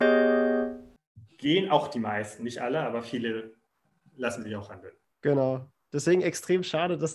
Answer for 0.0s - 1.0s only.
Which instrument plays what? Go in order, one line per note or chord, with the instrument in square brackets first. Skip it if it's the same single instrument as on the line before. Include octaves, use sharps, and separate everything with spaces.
[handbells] B3 G4 G#4 C#5 D#5 G6